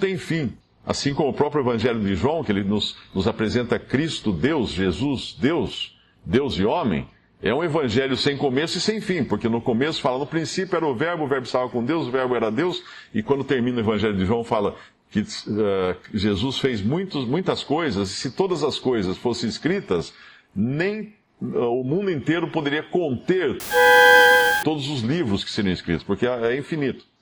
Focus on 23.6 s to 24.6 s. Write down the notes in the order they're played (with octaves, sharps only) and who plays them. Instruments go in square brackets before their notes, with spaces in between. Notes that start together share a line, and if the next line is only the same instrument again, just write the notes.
[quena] B4 [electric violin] G#5 G6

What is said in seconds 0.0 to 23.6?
tem fim. Assim como o próprio Evangelho de João, que ele nos, nos apresenta Cristo, Deus, Jesus, Deus, Deus e homem, é um evangelho sem começo e sem fim, porque no começo fala, no princípio era o verbo, o verbo estava com Deus, o verbo era Deus, e quando termina o evangelho de João fala que uh, Jesus fez muitos, muitas coisas, e se todas as coisas fossem escritas, nem uh, o mundo inteiro poderia conter